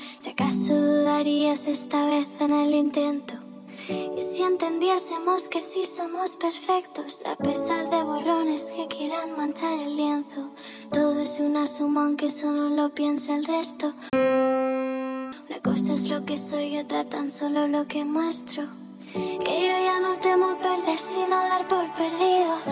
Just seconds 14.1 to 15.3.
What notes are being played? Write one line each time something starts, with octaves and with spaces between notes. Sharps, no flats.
C4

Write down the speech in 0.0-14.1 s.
si acaso dudarías esta vez en el intento. Y si entendiésemos que sí somos perfectos, a pesar de borrones que quieran manchar el lienzo, todo es una suma aunque solo lo piensa el resto.